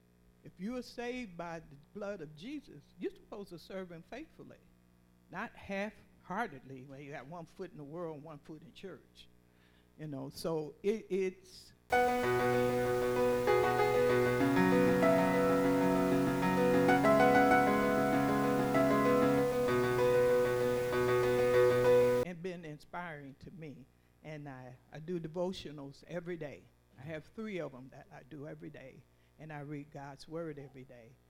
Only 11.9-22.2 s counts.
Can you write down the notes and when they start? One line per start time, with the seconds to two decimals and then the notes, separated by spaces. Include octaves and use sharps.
11.92 B3 F#5
12.08 B3
12.23 B2
12.39 B2
12.54 B3
12.70 B3
12.85 B2
13.02 B2
13.16 B3 B4
13.33 B3
13.47 B2 G#4
13.63 B2 F#4
13.78 B3 G#4
13.94 B3
14.09 B2
14.26 B2
14.40 C#3
14.56 F#3
14.72 B3
14.88 C#3
15.02 C#3 E5
15.18 F#3
15.34 B3
15.49 C#3
15.64 C#3
15.81 F#3
15.95 B3
16.12 C#3
16.27 C#3
16.42 F#3
16.57 B3
16.74 C#3
16.88 C#3 F#5
17.04 G#3 E5
17.20 B3 F#5
17.35 C#3 F#5
17.51 C#3 F#5
17.67 G#3
17.82 B3
17.98 C#3
18.13 C#3
18.28 G#3
18.44 B3
18.59 C#3
18.74 C#3 E5
18.90 G#3
19.05 B3
19.22 C#3
19.37 B3
19.52 B3
19.68 B2
19.83 B2
19.98 B3 B4
20.14 B3
20.29 B2
20.45 B2
20.60 B3
20.77 B3
20.92 B2
21.08 B2
21.23 B3
21.39 B3
21.54 B2
21.70 B2
21.84 B3 B4
22.01 B3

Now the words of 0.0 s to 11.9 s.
If you are saved by the blood of Jesus, you're supposed to serve him faithfully, not half-heartedly, where you got one foot in the world, and one foot in church. You know so it, it's